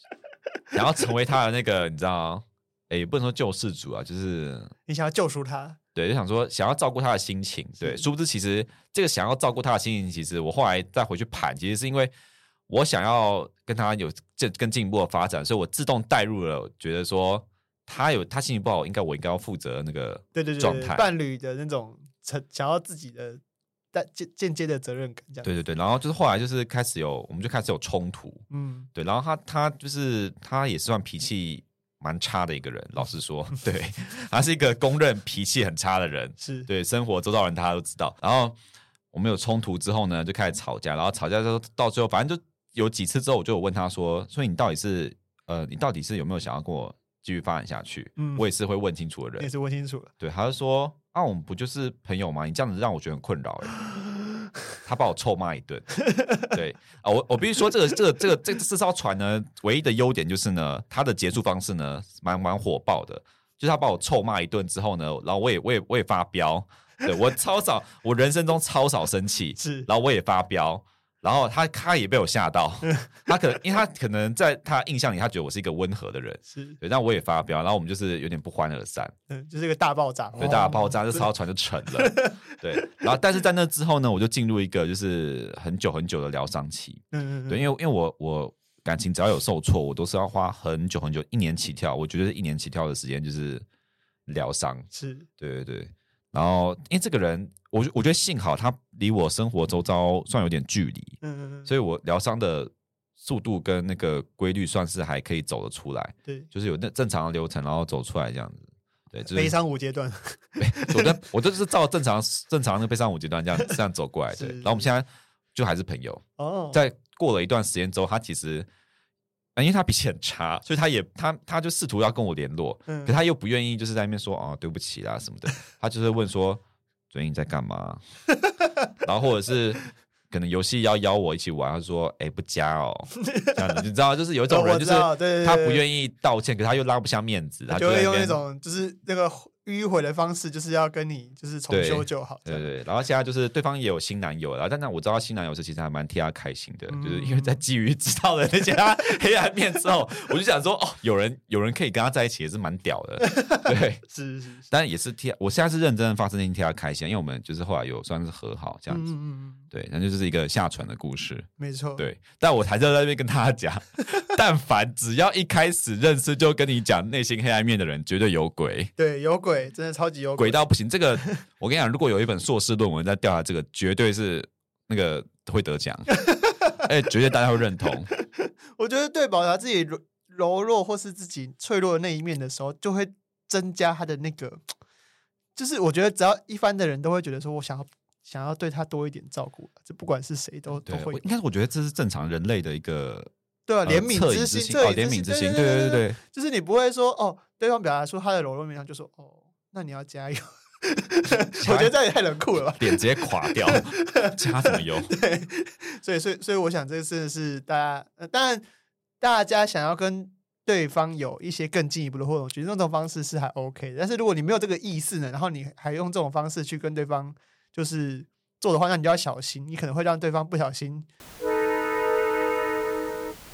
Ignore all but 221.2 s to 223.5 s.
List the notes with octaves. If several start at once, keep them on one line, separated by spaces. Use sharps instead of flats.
D#4 A4 B4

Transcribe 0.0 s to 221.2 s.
想要成为他的那个，你知道，哎、欸，不能说救世主啊，就是你想要救赎他，对，就想说想要照顾他的心情，对，殊不知其实这个想要照顾他的心情，其实我后来再回去盘，其实是因为我想要跟他有更更进一步的发展，所以我自动带入了，觉得说他有他心情不好，应该我应该要负责那个对对对状态，伴侣的那种成想要自己的。但间间接的责任感，这样。对对对，然后就是后来就是开始有，我们就开始有冲突，嗯，对，然后他他就是他也是算脾气蛮差的一个人，老实说， 对，他是一个公认脾气很差的人，是。对生活周遭人大家都知道。然后我们有冲突之后呢，就开始吵架，然后吵架之后到最后，反正就有几次之后，我就有问他说，所以你到底是呃，你到底是有没有想要跟我继续发展下去？嗯，我也是会问清楚的人，也是问清楚了，对，他就说。啊，我们不就是朋友吗？你这样子让我觉得很困扰哎。他把我臭骂一顿。对啊，我我必须说，这个这个这个这这艘船呢，唯一的优点就是呢，它的结束方式呢，蛮蛮火爆的。就是他把我臭骂一顿之后呢，然后我也我也我也发飙。对，我超少，我人生中超少生气。是，然后我也发飙。然后他他也被我吓到，他可能因为他可能在他印象里，他觉得我是一个温和的人，是。对，但我也发飙，然后我们就是有点不欢而散，嗯，就是一个大爆炸，对，大爆炸，这艘船就沉了，对，然后但是在那之后呢，我就进入一个就是很久很久的疗伤期，嗯嗯，对，因为因为我我感情只要有受挫，我都是要花很久很久，一年起跳。我觉得一年起跳的时间就是疗伤，是。对对对。然后因为这个人，我我觉得幸好他离我生活周遭算有点距离，嗯嗯嗯，所以我疗伤的速度跟那个规律算是还可以走得出来，对，就是有那正常的流程，然后走出来这样子。对，就是、悲伤五阶段，我的我就是照正常正常的悲伤五阶段这样这样走过来的。然后我们现在就还是朋友哦。在过了一段时间之后，他其实，因为他脾气很差， 所以他也他他就试图要跟我联络，嗯、可他又不愿意，就是在那边说哦对不起啦什么的。他就是问说最近在干嘛，然后或者是。可能游戏要邀我一起玩，他说：“哎、欸，不加哦。”这样子，你知道，就是有一种人，就是他不愿意道歉，可他又拉不下面子，他就会用那种就是那个。迂回的方式就是要跟你就是重修就好，对对，对。然后现在就是对方也有新男友了，但那我知道新男友是其实还蛮替他开心的，嗯、就是因为在基于知道了那些他黑暗面之后，我就想说哦，有人 有人可以跟他在一起也是蛮屌的，对，是是是。但也是替我现在是认真的发自内心替他开心，因为我们就是后来有算是和好这样子，嗯嗯对，那就是一个下船的故事，没错，对。但我还是要在那边跟大家讲，但凡只要一开始认识就跟你讲内心黑暗面的人，绝对有鬼，对，有鬼，真的超级有鬼。鬼到不行，这个我跟你讲，如果有一本硕士论文在调查这个，绝对是那个会得奖，哎，绝对大家会认同。我觉得对表达自己柔柔弱或是自己脆弱的那一面的时候，就会增加他的那个，就是我觉得只要一般的人都会觉得说，我想要想要对他多一点照顾，这不管是谁都都会。应该是我觉得这是正常人类的一个。对啊，怜悯之心，怜悯之心，对对对对，就是你不会说哦，对方表达出他的柔弱面上，就说哦。那你要加油，我觉得这也太冷酷了吧，脸直接垮掉，加什么油？对，所以所以所以，我想这个真的是大家，呃，当然大家想要跟 对方有一些更进一步的互动，我觉得这种方式是还 OK 的。但是如果你没有这个意识呢，然后你还用这种方式去跟对方就是做的话，那你就要小心，你可能会让对方不小心。